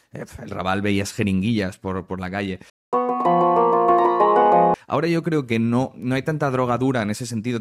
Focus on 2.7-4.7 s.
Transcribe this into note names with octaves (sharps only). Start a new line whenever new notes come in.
B3 C#6
B3
F3 B5 C#6
F3
A#3
F4
F4 C#6
A#5
F4 B5
G#3 A#5
B3 F#5
F3 D#5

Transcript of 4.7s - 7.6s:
Ahora yo creo que no, no hay tanta drogadura en ese sentido.